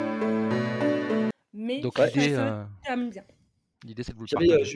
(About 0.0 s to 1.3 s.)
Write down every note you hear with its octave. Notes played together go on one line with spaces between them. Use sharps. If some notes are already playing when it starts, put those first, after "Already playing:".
Already playing: A2 D4
A3
B2
D4
A3